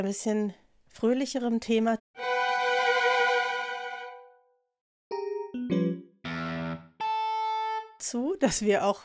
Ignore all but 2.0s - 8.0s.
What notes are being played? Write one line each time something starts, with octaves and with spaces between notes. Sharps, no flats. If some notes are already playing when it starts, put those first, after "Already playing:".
B4 F#5 G5
G4 G#4 A#5
B3
F3 G3 C#4 B4
E2
A4